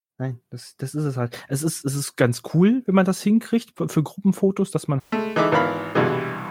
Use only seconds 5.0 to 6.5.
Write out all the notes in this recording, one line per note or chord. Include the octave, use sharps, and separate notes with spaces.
G#3 A3
E3 G#3 D#4 A4 E5 D6
G#1 E3 B3 A#4 F5 B5
C2 G2 B2 E3 G#3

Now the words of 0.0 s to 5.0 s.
Nein, das, das ist es halt. Es ist, es ist ganz cool, wenn man das hinkriegt für, für Gruppenfotos, dass man